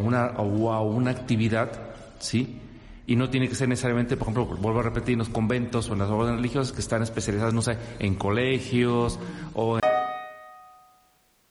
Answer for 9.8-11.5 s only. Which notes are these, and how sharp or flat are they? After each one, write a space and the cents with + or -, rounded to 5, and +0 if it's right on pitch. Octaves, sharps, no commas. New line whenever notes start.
D#5 +0 F#5 +0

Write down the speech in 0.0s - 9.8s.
una, o a una actividad, ¿sí? Y no tiene que ser necesariamente, por ejemplo, vuelvo a repetir, en los conventos o en las órdenes religiosas que están especializadas, no sé, en colegios o